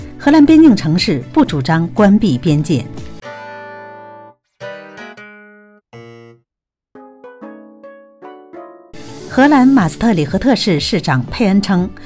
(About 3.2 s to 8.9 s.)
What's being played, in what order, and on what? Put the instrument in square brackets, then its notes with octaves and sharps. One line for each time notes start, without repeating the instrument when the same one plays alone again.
[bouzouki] A2 G3 B3 D4
D#3 G3 D#4 B4
G#3 A#3 F#4 E5
G#3
[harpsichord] A#2
[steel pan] C4 G#4
B4
A3 C#4 D#4 C#5 G#5
C#5
D4 F#4 A4 D5 F#5 B5
E4 F4 C#5 D#5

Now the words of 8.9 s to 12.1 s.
荷兰马斯特里赫特市市长佩恩称，